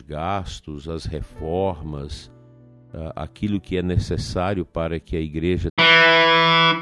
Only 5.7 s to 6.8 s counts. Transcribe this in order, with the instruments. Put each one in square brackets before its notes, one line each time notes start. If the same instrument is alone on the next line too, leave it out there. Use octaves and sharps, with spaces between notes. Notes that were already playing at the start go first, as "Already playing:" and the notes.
[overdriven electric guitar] E3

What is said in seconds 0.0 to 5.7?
gastos, as reformas, aquilo que é necessário para que a igreja